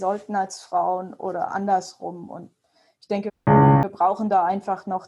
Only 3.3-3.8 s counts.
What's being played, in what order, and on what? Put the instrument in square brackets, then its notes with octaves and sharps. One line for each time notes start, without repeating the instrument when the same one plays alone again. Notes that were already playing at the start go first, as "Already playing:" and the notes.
[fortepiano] C#2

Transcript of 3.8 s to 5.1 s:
wir brauchen da einfach noch